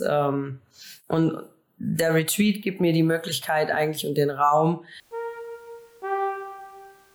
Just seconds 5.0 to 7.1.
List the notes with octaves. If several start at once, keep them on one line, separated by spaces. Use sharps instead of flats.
A#4
G4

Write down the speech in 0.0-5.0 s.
Ähm, und der Retreat gibt mir die Möglichkeit eigentlich und den Raum,